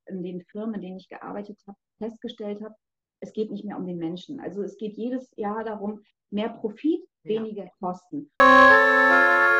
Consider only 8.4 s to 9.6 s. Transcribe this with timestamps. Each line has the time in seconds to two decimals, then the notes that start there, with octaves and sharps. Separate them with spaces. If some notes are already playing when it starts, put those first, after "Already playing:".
Already playing: C4 C#5
8.70 A4
9.09 F4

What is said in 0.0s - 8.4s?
in den Firmen, in denen ich gearbeitet habe, festgestellt habe, es geht nicht mehr um den Menschen. Also es geht jedes Jahr darum, mehr Profit, weniger ja. Kosten.